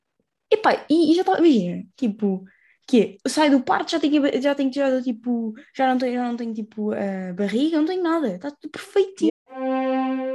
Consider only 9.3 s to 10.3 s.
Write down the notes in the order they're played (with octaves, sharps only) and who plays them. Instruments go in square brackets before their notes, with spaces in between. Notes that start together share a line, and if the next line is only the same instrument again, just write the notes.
[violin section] C4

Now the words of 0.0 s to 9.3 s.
Epá, e, e já está, imagina, tipo, que é, eu saio do parto, já tenho, já tenho tirado, tipo, já não tenho, já não tenho, tipo, a barriga, não tenho nada, está tudo perfeitinho.